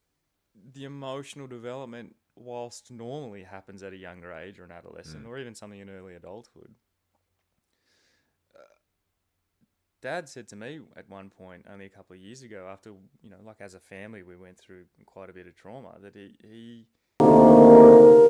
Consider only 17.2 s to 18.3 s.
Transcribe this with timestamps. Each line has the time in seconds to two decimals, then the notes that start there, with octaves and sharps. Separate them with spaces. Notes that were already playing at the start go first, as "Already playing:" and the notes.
Already playing: D2 C3 D#3 A#3
17.47 A#4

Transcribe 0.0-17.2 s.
the emotional development, whilst normally happens at a younger age or an adolescent Mm. or even something in early adulthood. uh, Dad said to me at one point, only a couple of years ago, after you know, like as a family, we went through quite a bit of trauma. That he he